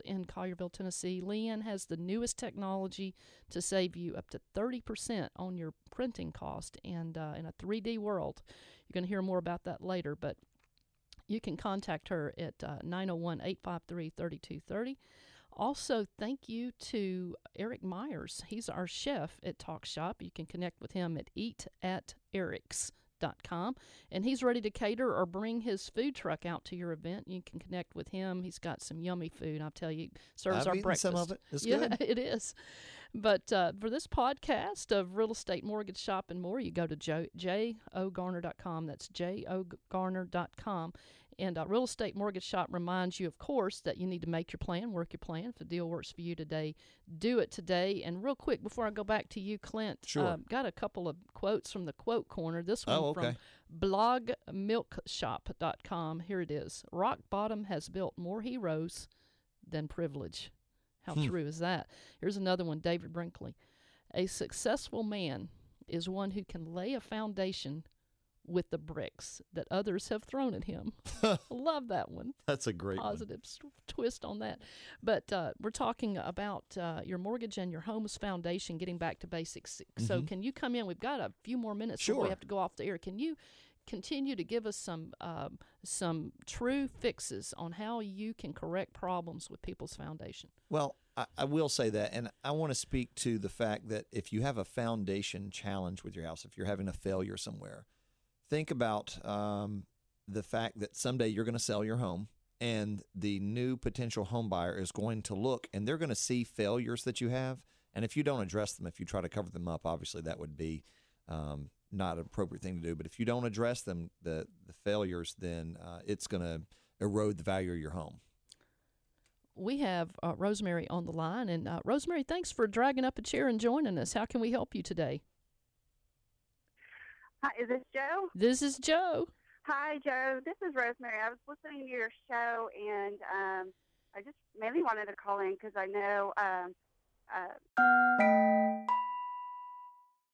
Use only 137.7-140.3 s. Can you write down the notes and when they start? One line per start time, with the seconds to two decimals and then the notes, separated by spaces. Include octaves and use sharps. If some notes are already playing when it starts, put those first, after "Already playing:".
137.77 B3 F#5 F6 G6
138.19 A3 D#5 G5 B6 D7
138.89 B5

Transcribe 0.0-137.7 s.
in Collierville, Tennessee. Leanne has the newest technology to save you up to 30% on your printing cost and uh, in a 3D world. You're going to hear more about that later, but you can contact her at uh, 901 853 3230. Also, thank you to Eric Myers. He's our chef at Talk Shop. You can connect with him at joegarner.com. And he's ready to cater or bring his food truck out to your event. You can connect with him. He's got some yummy food. I'll tell you, serves I've our eaten breakfast. some of it. It's yeah, good. it is. But uh, for this podcast of real estate mortgage shop and more, you go to jo- jogarner.com. That's jogarner.com. And uh, real estate mortgage shop reminds you, of course, that you need to make your plan, work your plan. If the deal works for you today, do it today. And real quick, before I go back to you, Clint, Sure. uh, got a couple of quotes from the quote corner. This one Oh, okay. from blogmilkshop.com. Here it is. Rock bottom has built more heroes than privilege. How Hmm. true is that? Here's another one, David Brinkley. A successful man is one who can lay a foundation with the bricks that others have thrown at him. Love that one. That's a great one. Positive twist on that. But uh, we're talking about uh, your mortgage and your home's foundation, getting back to basics. So, can you come in? We've got a few more minutes before we Mm-hmm. Have to go off the air. Can you continue to give us some um, some true fixes on how you can correct problems with people's foundation? Well, I, I will say that, and I want to speak to the fact that if you have a foundation challenge with your house, if you're having a failure somewhere, think about um, the fact that someday you're going to sell your home, and the new potential home buyer is going to look, and they're going to see failures that you have, and if you don't address them, if you try to cover them up, obviously that would be um, not an appropriate thing to do. But if you don't address them, the the failures, then uh, it's going to erode the value of your home. We have uh, Rosemary on the line, and uh, Rosemary, thanks for dragging up a chair and joining us. How can we help you today? Hi, is this Joe? This is Joe. Hi, Joe. This is Rosemary. I was listening to your show, and um, I just mainly wanted to call in because I know um, uh,